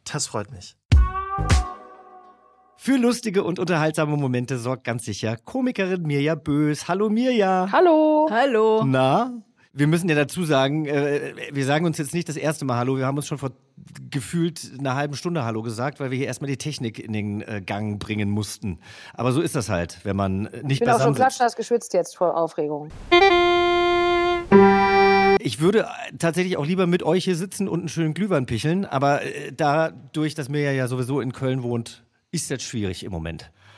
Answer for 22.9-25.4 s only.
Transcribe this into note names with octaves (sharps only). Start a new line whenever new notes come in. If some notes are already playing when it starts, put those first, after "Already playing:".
F4
G4
F4
G3 G4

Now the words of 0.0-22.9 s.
Das freut mich. Für lustige und unterhaltsame Momente sorgt ganz sicher Komikerin Mirja Bös. Hallo Mirja. Hallo. Hallo. Na? Wir müssen ja dazu sagen, äh, wir sagen uns jetzt nicht das erste Mal Hallo, wir haben uns schon vor gefühlt einer halben Stunde Hallo gesagt, weil wir hier erstmal die Technik in den äh, Gang bringen mussten. Aber so ist das halt, wenn man nicht ich bin auch schon beisammen klatschnass geschwitzt jetzt vor Aufregung.